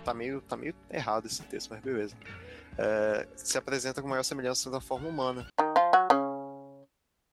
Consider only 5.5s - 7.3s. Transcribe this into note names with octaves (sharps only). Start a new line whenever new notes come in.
D#3 D#4
F3 F4
F#3 F#4
C#3 C#4